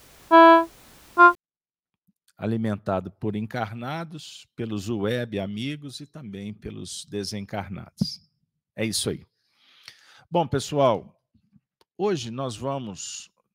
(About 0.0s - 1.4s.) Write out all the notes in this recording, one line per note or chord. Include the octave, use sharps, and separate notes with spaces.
E4
F4